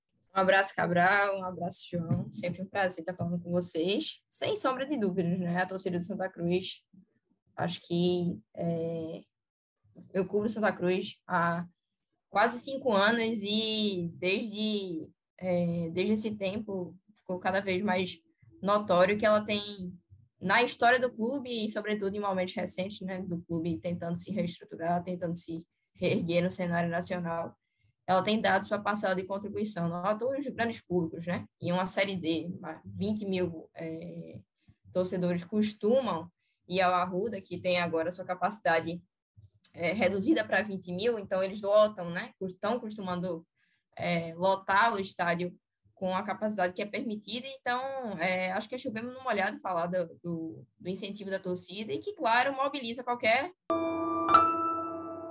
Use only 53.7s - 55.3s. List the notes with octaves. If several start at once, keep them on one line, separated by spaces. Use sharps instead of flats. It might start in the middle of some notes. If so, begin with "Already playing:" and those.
Already playing: E4 D6
D6
E6